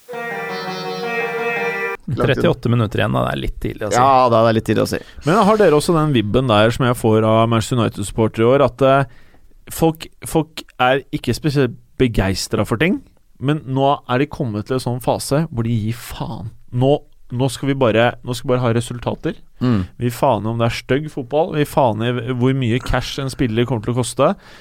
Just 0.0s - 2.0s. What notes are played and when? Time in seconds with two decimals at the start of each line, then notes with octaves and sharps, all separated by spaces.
0.08 B4
0.13 A#3 A#4
0.31 G3
0.49 F#3
0.67 F#3
0.85 F#3
1.03 A#3
1.20 G3
1.38 A#3
1.56 G3